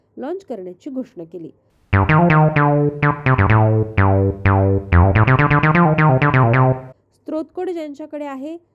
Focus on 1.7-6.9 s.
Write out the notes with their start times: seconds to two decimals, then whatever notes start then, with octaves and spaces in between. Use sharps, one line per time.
1.93 G2
2.09 D#3
2.19 F3
2.30 D#3
2.56 D3
3.02 D3
3.26 C3
3.38 G2
3.50 A2
3.97 G2
4.45 G2
4.92 F2
5.03 G2
5.15 A2
5.27 C3
5.39 D3
5.50 D3
5.63 D#3
5.75 F3
5.85 D#3
5.98 D#3
6.09 C3
6.22 D3
6.34 C3
6.43 A#2
6.53 C3